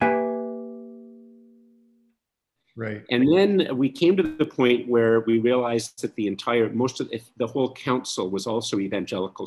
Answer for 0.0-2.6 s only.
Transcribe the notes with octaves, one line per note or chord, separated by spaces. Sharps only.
A#3 G4 B4 E5 G#5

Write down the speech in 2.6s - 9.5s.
Right. And then we came to the point where we realized that the entire, most of the whole council was also evangelical.